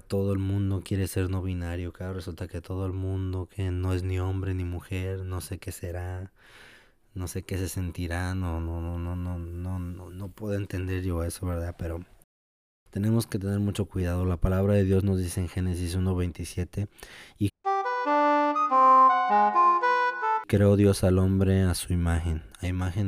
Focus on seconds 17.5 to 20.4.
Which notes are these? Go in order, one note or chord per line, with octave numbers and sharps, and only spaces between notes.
G4
B4
D4
D#6
C4
F#5
G#3
F4
B4
A4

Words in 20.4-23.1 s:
creó Dios al hombre a su imagen, a imagen